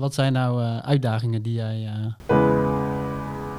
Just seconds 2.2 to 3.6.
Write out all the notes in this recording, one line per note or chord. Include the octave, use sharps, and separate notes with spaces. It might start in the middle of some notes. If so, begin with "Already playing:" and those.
E2 C#3 G#3 B4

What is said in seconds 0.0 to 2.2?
Wat zijn nou uitdagingen die jij,